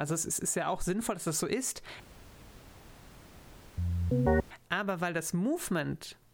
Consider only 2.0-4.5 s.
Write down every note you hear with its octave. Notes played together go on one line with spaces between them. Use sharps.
F2
C3 B3
D#2 A#3 G4 C#5 F#5 A#5